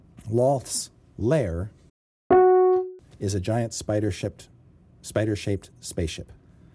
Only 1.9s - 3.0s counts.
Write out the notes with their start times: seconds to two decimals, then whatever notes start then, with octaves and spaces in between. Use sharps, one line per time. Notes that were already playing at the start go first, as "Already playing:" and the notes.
2.30 F#4